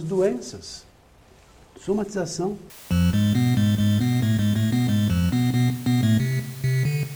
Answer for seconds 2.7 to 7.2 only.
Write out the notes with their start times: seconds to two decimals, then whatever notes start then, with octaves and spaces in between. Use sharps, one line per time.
2.91 F2 F3
3.13 G#2 G#3
3.35 B2 B3
3.57 G#2 G#3
3.78 G#2 G#3
4.00 B2 B3
4.22 A2 A3
4.39 G#2 G#3
4.56 A2 A3
4.72 B2 B3
4.88 G#2 G#3
5.10 F2 F3
5.32 B2 B3
5.54 B2 B3
5.86 B2 B3
6.03 A2 A3
6.20 C3
6.64 C3
6.85 D3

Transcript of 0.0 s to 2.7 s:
doenças. Somatização